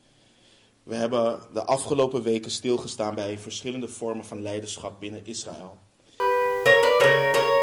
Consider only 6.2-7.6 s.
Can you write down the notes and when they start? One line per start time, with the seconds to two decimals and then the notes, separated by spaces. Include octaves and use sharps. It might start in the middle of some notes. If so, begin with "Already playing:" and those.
Already playing: G4 B4
6.66 A#4 C#5
6.83 B4 D5
7.00 C#3 G3 A#4 C#5
7.34 A#4 C#5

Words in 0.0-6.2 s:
We hebben de afgelopen weken stilgestaan bij verschillende vormen van leiderschap binnen Israël.